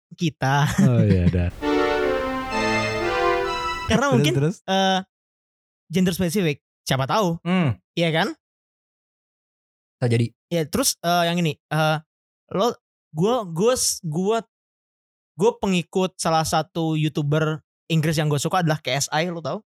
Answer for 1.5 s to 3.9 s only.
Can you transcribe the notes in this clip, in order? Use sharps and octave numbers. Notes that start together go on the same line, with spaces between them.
D4 F#4 A4 A#4
C4
A2 A3 D#5 A5 C7 E7
F4 G4 B4
B5 E6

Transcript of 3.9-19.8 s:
Karena mungkin terus. eh, gender spesifik. Siapa tahu, Hmm, iya kan? bisa jadi. Ya terus eh, yang ini eh lo gue gue gue gue pengikut salah satu youtuber Inggris yang gue suka adalah KSI lo tau